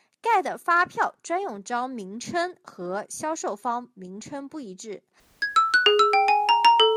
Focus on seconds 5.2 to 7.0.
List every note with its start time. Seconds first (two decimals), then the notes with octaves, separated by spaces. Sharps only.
5.42 G#6
5.56 E6
5.74 F#6
5.86 G#4
5.99 E6
6.13 G5
6.28 G#5
6.49 A#5
6.65 A#5
6.80 A4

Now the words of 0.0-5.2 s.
盖的发票专用章名称和销售方名称不一致，